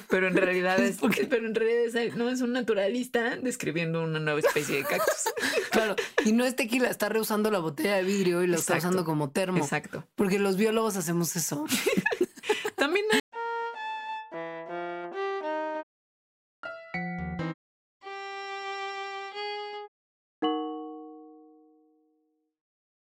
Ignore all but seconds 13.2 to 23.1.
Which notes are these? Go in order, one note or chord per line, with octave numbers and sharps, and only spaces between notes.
A#4
A5
E3
F3
G4
D#4
E5 F6
F3 F#5 B6 C#7
D#2
E3 C4 D#4
G4
G#4
D#4 A#4 F#5 C#6 F#7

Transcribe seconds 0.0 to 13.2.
Pero en realidad es, porque, pero en realidad no es un naturalista describiendo una nueva especie de cactus. claro, y no es tequila, está reusando la botella de vidrio y lo está usando como termo. Exacto. Porque los biólogos hacemos eso. También,